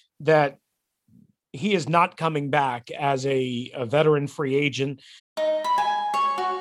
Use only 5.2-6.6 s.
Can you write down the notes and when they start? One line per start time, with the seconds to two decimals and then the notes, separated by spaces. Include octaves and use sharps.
5.37 D#4
5.64 B5
5.78 G#5
6.14 C#5
6.38 F#4